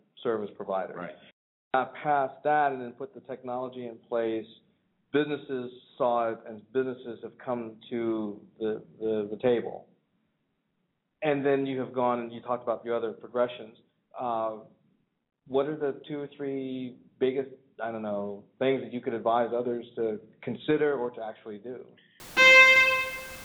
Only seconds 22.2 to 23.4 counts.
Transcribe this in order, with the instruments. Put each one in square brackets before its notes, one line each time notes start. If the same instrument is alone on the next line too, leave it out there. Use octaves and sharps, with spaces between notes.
[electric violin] C5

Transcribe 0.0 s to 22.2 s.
service providers. Right. Got past that and then put the technology in place. Businesses saw it, and businesses have come to the, the, the table. And then you have gone and you talked about the other progressions. Uh, what are the two or three biggest, I don't know, things that you could advise others to consider or to actually do?